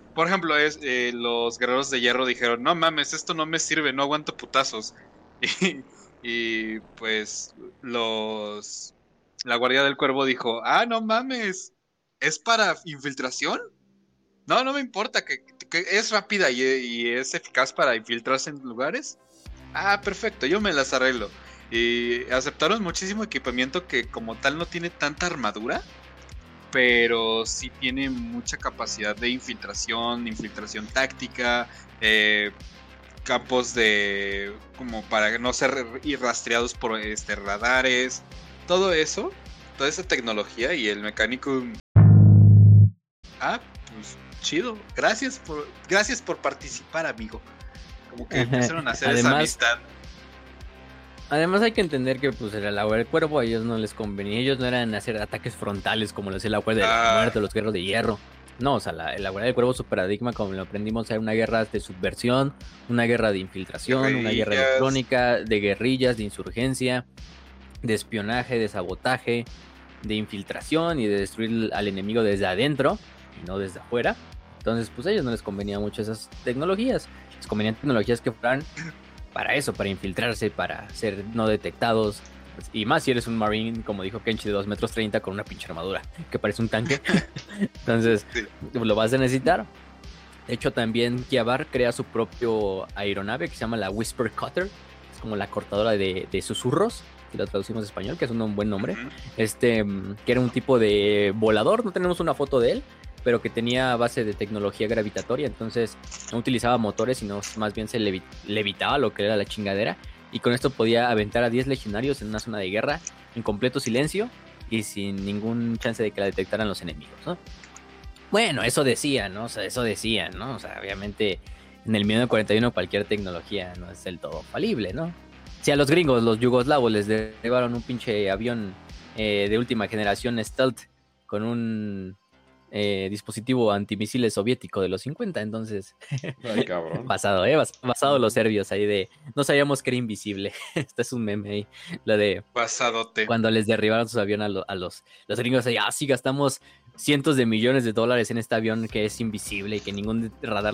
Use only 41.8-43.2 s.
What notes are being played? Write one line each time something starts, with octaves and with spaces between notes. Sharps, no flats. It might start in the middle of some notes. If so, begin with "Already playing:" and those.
G#2 D#3 F3 G#3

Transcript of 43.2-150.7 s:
ah, pues chido, gracias por gracias por participar, amigo. Como que empezaron a hacer esa Además- amistad. Además hay que entender que pues el agua del cuervo a ellos no les convenía, ellos no eran hacer ataques frontales como lo hacía el agua de la Ah. muerte, los guerreros de hierro. No, o sea, la, el agua del cuervo su paradigma como lo aprendimos era una guerra de subversión, una guerra de infiltración, una guerra electrónica, de guerrillas, de insurgencia, de espionaje, de sabotaje, de infiltración y de destruir al enemigo desde adentro y no desde afuera. Entonces, pues a ellos no les convenía mucho esas tecnologías. Les convenían tecnologías que fueran para eso, para infiltrarse, para ser no detectados. Pues, Y más si eres un marine, como dijo Kenchi, de 2 metros 30 con una pinche armadura que parece un tanque. Entonces, Sí. lo vas a necesitar. De hecho, también Kiabar crea su propio aeronave que se llama la Whisper Cutter. Es como la cortadora de, de susurros, si lo traducimos a español, que es un buen nombre este mm, que era un tipo de volador, no tenemos una foto de él, pero que tenía base de tecnología gravitatoria, entonces no utilizaba motores, sino más bien se levi- levitaba lo que era la chingadera, y con esto podía aventar a 10 legionarios en una zona de guerra en completo silencio y sin ningún chance de que la detectaran los enemigos, ¿no? Bueno, eso decía, ¿no? O sea, eso decía, ¿no? O sea, obviamente en el 1941 cualquier tecnología no es del todo falible, ¿no? Si a los gringos, los yugoslavos, les llevaron un pinche avión eh, de última generación stealth con un eh, dispositivo antimisiles soviético de los 50, entonces Ay, cabrón. pasado, ¿eh? Bas- Pasado los serbios ahí de no sabíamos que era invisible. este es un meme ahí, lo de Pasadote. cuando les derribaron sus aviones a, lo- a los, los gringos ahí, ah, sí, gastamos cientos de millones de dólares en este avión que es invisible y que ningún radar